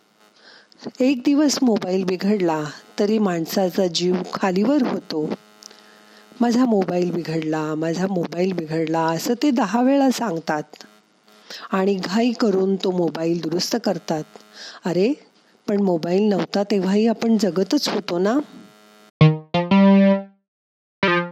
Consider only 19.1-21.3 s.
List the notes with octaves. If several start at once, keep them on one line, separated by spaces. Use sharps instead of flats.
D#3
F3
G3
G3
F3